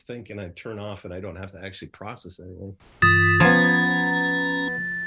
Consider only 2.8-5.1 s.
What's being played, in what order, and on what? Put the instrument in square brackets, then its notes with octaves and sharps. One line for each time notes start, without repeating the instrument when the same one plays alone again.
[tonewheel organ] G2 E3 F4 [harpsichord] D#6 [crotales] A6
[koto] F3 [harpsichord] B3 G#5 [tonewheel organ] C#4 A#5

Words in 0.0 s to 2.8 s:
think and i turn off and i don't have to actually process anything.